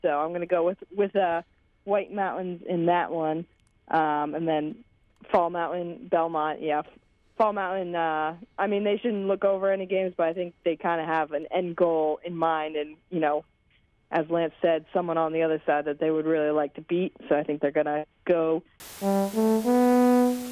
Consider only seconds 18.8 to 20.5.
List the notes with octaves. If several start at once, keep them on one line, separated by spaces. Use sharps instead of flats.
G3
A3
B3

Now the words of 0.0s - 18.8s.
so I'm going to go with with uh, White Mountains in that one, um, and then Fall Mountain, Belmont. Yeah, Fall Mountain. Uh, I mean, they shouldn't look over any games, but I think they kind of have an end goal in mind, and you know, as Lance said, someone on the other side that they would really like to beat. So I think they're going to go